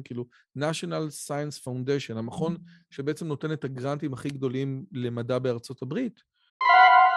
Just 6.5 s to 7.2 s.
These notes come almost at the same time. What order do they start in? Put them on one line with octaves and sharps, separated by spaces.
C6 B5 F5 F#5